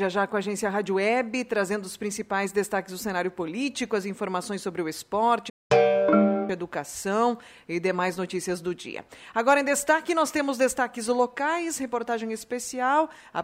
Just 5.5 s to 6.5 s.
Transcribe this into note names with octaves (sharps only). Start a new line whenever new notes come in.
G3 A#4 F#5
G#3 D#4